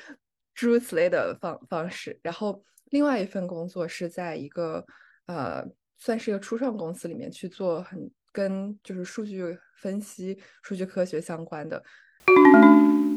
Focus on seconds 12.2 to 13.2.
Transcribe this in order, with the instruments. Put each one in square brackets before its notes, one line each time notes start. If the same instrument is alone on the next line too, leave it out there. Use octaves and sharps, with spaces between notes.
[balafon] F#4
D4
C#4
A3
D4